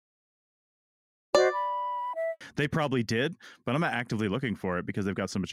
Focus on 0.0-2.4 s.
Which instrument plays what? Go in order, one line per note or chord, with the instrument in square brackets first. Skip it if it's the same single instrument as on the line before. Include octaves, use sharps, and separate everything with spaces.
[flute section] F#4 C5 D#5 [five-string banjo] D5
[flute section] B5
E5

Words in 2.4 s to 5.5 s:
they probably did, but I'm not actively looking for it because they've got so much